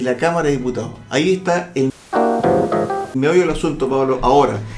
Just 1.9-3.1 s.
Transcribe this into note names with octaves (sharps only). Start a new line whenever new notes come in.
A#3 D4 E4 F#4 G4
E2 G#2 C3 F3 F#3 B3
G#2 D#3 F3 C#5 D#5 E5
G4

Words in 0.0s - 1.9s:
la Cámara de Diputados. Ahí está el